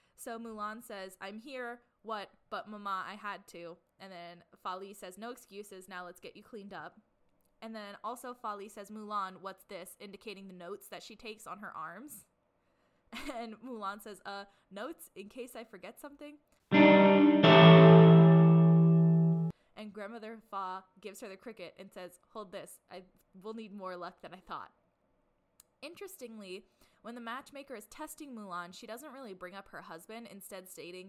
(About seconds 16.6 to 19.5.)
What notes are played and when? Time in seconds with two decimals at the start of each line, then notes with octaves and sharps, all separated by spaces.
16.72 G3 D4 D#4
17.43 E3 G4 A4 C#5 E5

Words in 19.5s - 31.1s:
And grandmother Fa gives her the cricket and says, hold this, I will need more luck than I thought. Interestingly, when the matchmaker is testing Mulan, she doesn't really bring up her husband, instead stating